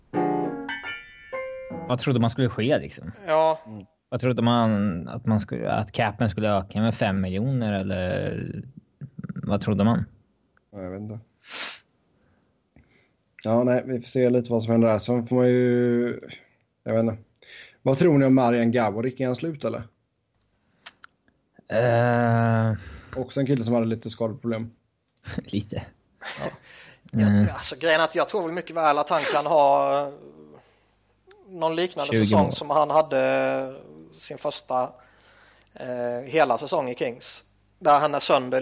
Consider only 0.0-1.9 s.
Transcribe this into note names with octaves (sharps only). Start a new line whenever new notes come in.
D3 F3 G#3 D4 F#4 G4
A#3 C#4
F#6 G6 A6 B6 C#7 F#7
F6 A6 C#7 D7 F#7
C5 C6 C7
F#2 E3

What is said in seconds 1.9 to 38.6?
vad trodde man skulle ske liksom? Ja. Mm. Vad trodde man att, man skulle, att capen skulle öka med 5 miljoner eller vad trodde man? Jag vet inte. Ja, nej, vi får se lite vad som händer där. Sen får man ju... Jag vet inte. Vad tror ni om Marian Gaborik? Är han slut eller? Uh... Också en kille som hade lite skadeproblem. lite. Ja. Mm. Alltså, grejen är att jag tror väl mycket väl att han kan ha någon liknande säsong år. som han hade sin första eh, hela säsong i Kings. Där han är sönder